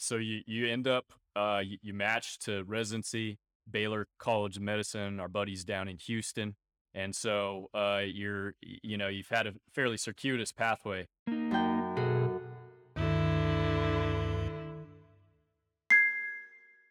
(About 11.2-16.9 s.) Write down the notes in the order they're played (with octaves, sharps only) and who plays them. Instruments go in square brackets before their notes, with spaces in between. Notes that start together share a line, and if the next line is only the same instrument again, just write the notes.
[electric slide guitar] A#3 D#4
[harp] F#2 G5
[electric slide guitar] B2 G#4 A4 [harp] F#4
[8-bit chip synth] D2 G2 [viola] D3 E4 [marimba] D#3
[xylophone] G#6 C7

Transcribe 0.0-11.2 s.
So you you end up uh, you, you match to residency. Baylor College of Medicine, our buddies down in Houston. And so uh, you're, you know, you've had a fairly circuitous pathway.